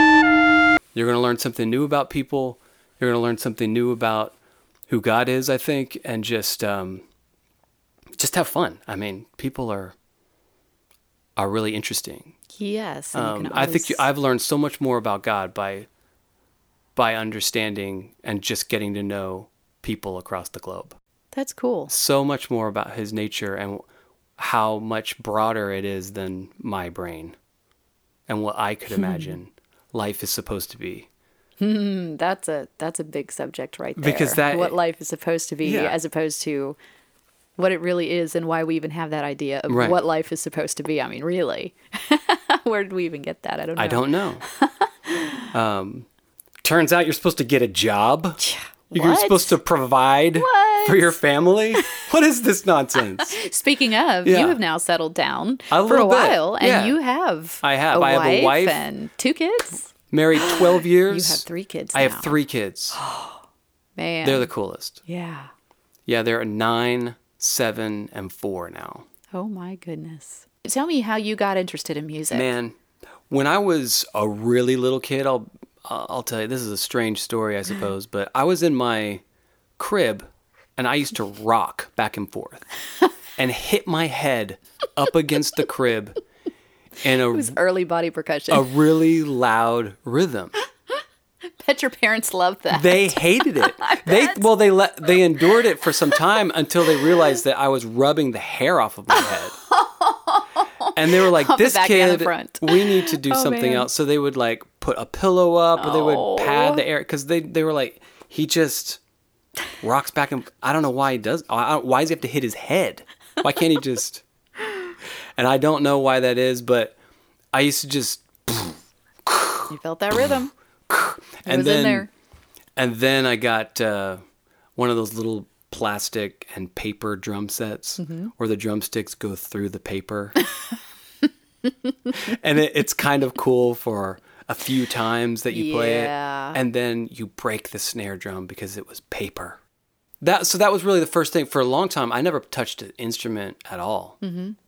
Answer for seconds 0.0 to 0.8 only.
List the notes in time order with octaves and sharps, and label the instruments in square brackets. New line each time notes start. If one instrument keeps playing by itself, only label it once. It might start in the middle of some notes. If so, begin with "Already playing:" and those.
Already playing: [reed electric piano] D#4 [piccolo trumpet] A5
[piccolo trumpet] F5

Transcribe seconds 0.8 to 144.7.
You're going to learn something new about people. You're going to learn something new about who God is, I think, and just um, just have fun. I mean, people are are really interesting. Yes. Um, can I think you, I've learned so much more about God by by understanding and just getting to know people across the globe. that's cool. So much more about His nature and how much broader it is than my brain and what I could imagine life is supposed to be. Mm, That's a that's a big subject right there. Because that- what life is supposed to be, Yeah. as opposed to what it really is, and why we even have that idea of Right. what life is supposed to be. I mean, really, where did we even get that? I don't know. I don't know. um, turns out you're supposed to get a job. You're What? supposed to provide What? for your family. what is this nonsense? Speaking of, Yeah. you have now settled down A for a bit, while, and yeah. you have I have. A I have a wife. and two kids. Married 12 years. You have three kids. I now. have three kids. Man, They're the coolest. yeah. Yeah, they're nine, seven, and four now. Oh my goodness. Tell me how you got interested in music. Man, when I was a really little kid, I'll I'll tell you this is a strange story, I suppose, but I was in my crib and I used to rock back and forth and hit my head up against the crib in a it was Early body percussion. a really loud rhythm. Bet your parents loved that. They hated it. They well they let they endured it for some time until they realized that I was rubbing the hair off of my head. And they were like, "This kid, front." we need to do Oh, something man. else." So they would like put a pillow up, or they would Oh. pad the air because they they were like, "He just rocks back and I don't know why he does. I don't- Why does he have to hit his head? Why can't he just?" And I don't know why that is, but I used to just you felt that rhythm. And then and then I got uh, one of those little plastic and paper drum sets Mm-hmm. where the drumsticks go through the paper, and it, it's kind of cool for a few times that you play it, and then you break the snare drum because it was paper. That so that was really the first thing for a long time. I never touched an instrument at all, mm-hmm.